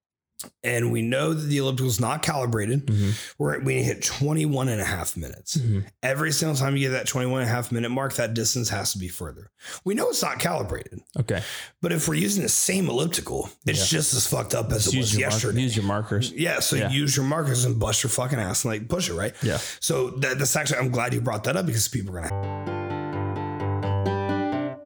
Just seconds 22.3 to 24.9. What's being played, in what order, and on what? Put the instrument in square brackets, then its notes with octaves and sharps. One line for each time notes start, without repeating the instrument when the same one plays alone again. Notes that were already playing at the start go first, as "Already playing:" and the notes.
Already playing: [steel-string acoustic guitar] G2
D3
G2 F4
D3
G2
D3
G2
G2
G3 G4
D4
C3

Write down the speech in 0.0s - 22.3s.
And we know that the elliptical is not calibrated. Mhm. We're we hit 21 and a half minutes. Mhm. Every single time you get that 21 and a half minute mark, that distance has to be further. We know it's not calibrated. Okay. But if we're using the same elliptical, it's Yeah. just as fucked up as Just it was your, mark- yesterday. use your markers. yeah, so Yeah. use your markers and bust your fucking ass and like push it, right? Yeah. So that, that's actually, I'm glad you brought that up because people are going to